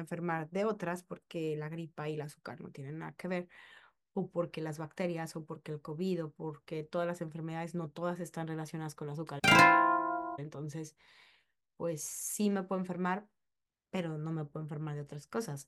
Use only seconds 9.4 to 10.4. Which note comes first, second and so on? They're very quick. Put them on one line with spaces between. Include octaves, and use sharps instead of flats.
G5 F5 E4 C5 F4